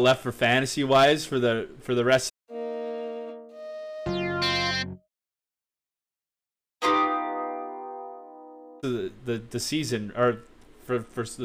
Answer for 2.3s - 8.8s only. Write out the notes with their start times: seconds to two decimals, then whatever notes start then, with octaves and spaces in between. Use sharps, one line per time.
2.50 A#3 D#4
3.53 D#5
4.06 F#1 F#3 F4
4.42 C4
6.82 B3 D#4 F4 G4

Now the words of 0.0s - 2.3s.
left for fantasy wise for the for the rest